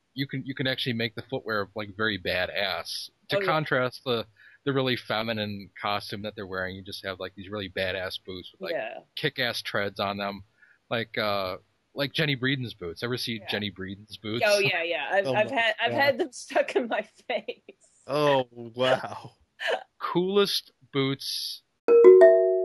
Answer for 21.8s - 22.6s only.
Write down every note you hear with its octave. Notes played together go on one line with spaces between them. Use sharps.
A#4
F#4
E5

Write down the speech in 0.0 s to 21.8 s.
you can you can actually make the footwear like very badass. To Oh, yeah. contrast the the really feminine costume that they're wearing, you just have like these really badass boots with like yeah. kick-ass treads on them, like uh like Jennie Breeden's boots. Ever see Yeah. Jennie Breeden's boots? Oh yeah, yeah. I've Oh I've my had I've God. had them stuck in my face. oh wow." Coolest boots